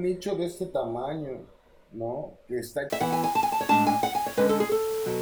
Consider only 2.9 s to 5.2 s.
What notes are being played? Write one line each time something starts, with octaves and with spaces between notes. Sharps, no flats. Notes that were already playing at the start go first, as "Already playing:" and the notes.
E5
E3 B3 E4 F#5
G#5
G#5
A5
G#5
A5
C#5
A2 G#3 D4 A5
G#5
F#5
G#5
C#5
D3 G#3 C#4 B4
A4
G#4
A4
B2 F#3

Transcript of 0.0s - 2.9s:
nicho de este tamaño, ¿no? Que está